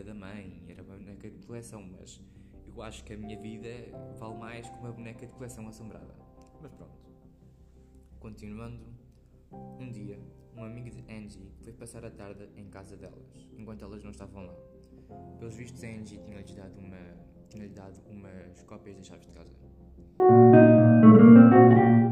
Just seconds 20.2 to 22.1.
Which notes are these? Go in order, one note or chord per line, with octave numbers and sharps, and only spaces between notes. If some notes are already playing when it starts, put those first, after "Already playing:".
Already playing: F#4
A#2
A#2 D#4
A#2
A#2 A3
A3
A#3
A#2
C4
A#2 F#4
F#4
A#2 G4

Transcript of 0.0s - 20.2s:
da mãe, era uma boneca de coleção, mas eu acho que a minha vida vale mais que uma boneca de coleção assombrada. Mas pronto. Continuando, um dia, um amigo de Angie foi passar a tarde em casa delas, enquanto elas não estavam lá. Pelos vistos, a Angie tinha-lhes dado, uma, tinha dado umas cópias das chaves de casa.